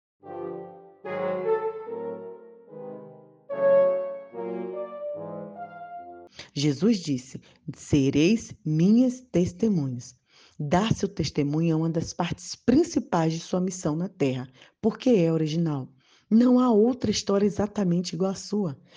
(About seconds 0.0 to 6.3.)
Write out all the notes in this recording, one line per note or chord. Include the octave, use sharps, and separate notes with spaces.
G2 D3 F3 G4
G#2 D#3 F#3 G#4
A4
A2 F#3 A3 C4 A#4
C3 D#3 G#3 B4
E2 C#3 F#3 A3 C#5
A#2 F#3 A#3
D5
G#2 E3 G#3
F5
F2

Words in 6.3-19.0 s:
Jesus disse: Sereis minhas testemunhas. Dar seu testemunho é uma das partes principais de sua missão na Terra, porque é original. Não há outra história exatamente igual à sua.